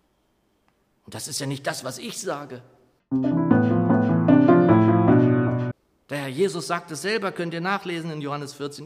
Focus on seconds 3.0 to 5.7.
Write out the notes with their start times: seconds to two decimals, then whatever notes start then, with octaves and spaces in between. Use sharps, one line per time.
3.11 C3
3.24 D4
3.31 E3
3.37 E4
3.51 A2 B3
3.71 F3
3.89 A2 B3
4.09 E3
4.28 C3 D4
4.48 F3 F4
4.68 A2 E4
4.88 F3
5.08 B2 D4
5.47 B2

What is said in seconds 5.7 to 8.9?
Der Herr Jesus sagt es selber, könnt ihr nachlesen in Johannes 14.